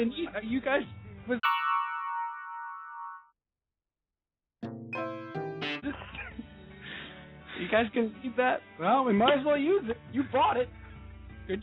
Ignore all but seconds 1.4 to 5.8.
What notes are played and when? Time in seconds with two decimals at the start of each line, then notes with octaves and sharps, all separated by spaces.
1.43 A#5 C#6 D6 E6 F#6
4.63 A2 C3 A#3
4.93 E4 C5 D#7
5.35 A1 D#3 E3 G4
5.63 D3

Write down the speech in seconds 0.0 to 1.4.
need? Are you guys? Was